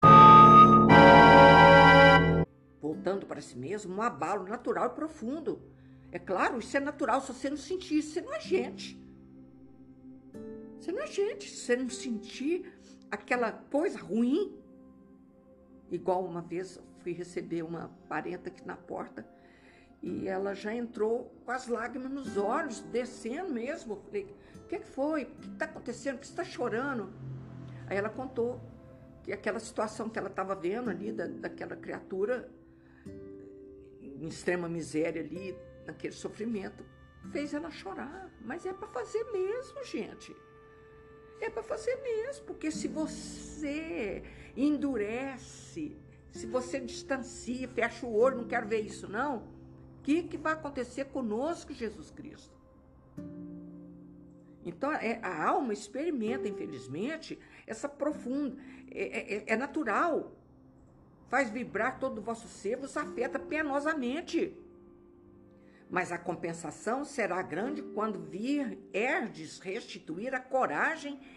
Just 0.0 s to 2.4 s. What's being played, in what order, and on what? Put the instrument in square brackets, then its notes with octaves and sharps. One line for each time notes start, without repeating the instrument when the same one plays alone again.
[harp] D#1 A3 [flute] D#6
[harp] E1 B6 [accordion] C#4 G5 B5 [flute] A#5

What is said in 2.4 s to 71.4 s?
voltando para si mesmo, um abalo natural e profundo. É claro, isso é natural, se você não sentir isso, você não é gente. Você não é gente, se você não sentir aquela coisa ruim. Igual uma vez fui receber uma parenta aqui na porta e ela já entrou com as lágrimas nos olhos, descendo mesmo. Eu falei, o que, foi? O que está acontecendo? Por que você está chorando? Aí ela contou que aquela situação que ela estava vendo ali, da, daquela criatura em extrema miséria ali, naquele sofrimento, fez ela chorar. Mas é para fazer mesmo, gente. É para fazer mesmo, porque se você endurece, se você distancia, fecha o olho, não quero ver isso não, o que, que vai acontecer conosco, Jesus Cristo? Então, é, a alma experimenta, infelizmente, essa profunda. É, é, é, natural. Faz vibrar todo o vosso ser, vos afeta penosamente. Mas a compensação será grande quando vir herdes restituir a coragem